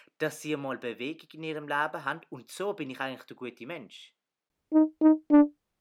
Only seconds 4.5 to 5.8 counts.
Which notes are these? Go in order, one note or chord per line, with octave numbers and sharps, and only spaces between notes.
D#4
D#4
D4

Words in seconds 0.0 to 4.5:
dass sie mal Bewegung in ihrem Leben haben. Und so bin ich eigentlich der gute Mensch.